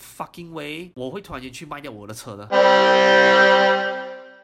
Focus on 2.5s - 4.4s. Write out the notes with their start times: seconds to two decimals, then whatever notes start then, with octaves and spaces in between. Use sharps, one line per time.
2.52 G3 C4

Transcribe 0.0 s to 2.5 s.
fucking way 我会突然间去卖掉我的车的。